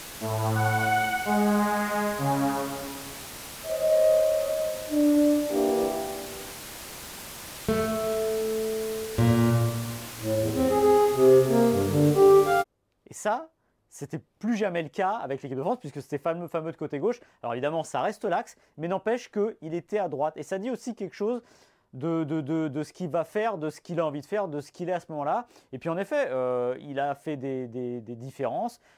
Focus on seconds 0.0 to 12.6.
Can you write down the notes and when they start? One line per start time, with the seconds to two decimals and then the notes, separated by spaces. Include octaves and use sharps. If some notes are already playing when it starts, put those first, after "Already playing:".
0.20 A2
0.55 F#5
1.25 G#3
2.18 C#3
3.66 C5 C#5 D#5
4.90 D4
5.50 E3 A#3 D4 G4
7.69 A3
9.18 A#2
10.21 A2
10.39 E2
10.55 C4
10.70 G#4
10.83 G#4
11.14 C3
11.49 A#3
11.71 G2
11.89 D3
12.16 G4
12.46 F5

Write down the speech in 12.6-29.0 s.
Et ça, c'était plus jamais le cas avec l'équipe de France, puisque c'était fameux, fameux de côté gauche. Alors évidemment, ça reste l'axe, mais n'empêche qu'il était à droite. Et ça dit aussi quelque chose de, de, ce qu'il va faire, de ce qu'il a envie de faire, de ce qu'il est à ce moment-là. Et puis en effet, euh, il a fait des, différences.